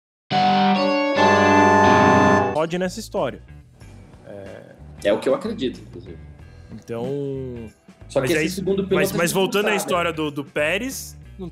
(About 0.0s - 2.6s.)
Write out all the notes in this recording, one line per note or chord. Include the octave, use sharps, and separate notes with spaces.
G3 F#5
D4 C#5
G2 G#3 D4 F#4 A5
F2 B2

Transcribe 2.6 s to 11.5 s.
rode nessa história. É... é... o que eu acredito, inclusive. Então. Só que mas, aí, segundo piloto mas, mas voltando à história do, do Pérez, não